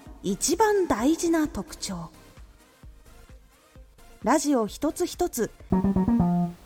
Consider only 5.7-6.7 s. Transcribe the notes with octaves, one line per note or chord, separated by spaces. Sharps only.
F#3
G3
F#3
A#3
F3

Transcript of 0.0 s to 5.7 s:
一番大事な特徴。ラジオ一つ一つ、